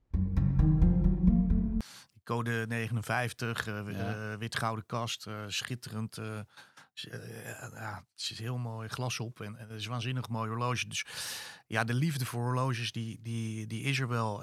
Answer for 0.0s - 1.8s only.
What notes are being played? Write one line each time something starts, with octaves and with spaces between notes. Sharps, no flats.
F#2
C#3
D#3
F3
F#3
A#3
A3